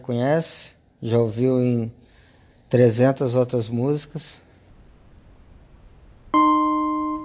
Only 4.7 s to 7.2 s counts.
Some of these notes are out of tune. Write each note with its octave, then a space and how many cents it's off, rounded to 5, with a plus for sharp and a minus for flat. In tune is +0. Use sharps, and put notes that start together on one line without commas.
D#4 -25 C6 +0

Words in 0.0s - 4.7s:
conhece, já ouviu em 300 outras músicas,